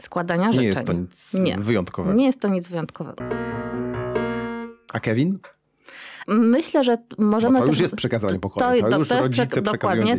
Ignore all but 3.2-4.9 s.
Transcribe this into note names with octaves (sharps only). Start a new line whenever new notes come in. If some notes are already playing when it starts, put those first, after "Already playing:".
Already playing: B1
A#3
B1
B2
B1
A#3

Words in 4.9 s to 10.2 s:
A Kevin? Myślę, że możemy Bo to już też- jest przekazanie pokoleń. To już jest rodzice przekazują Dokładnie, dzieciom.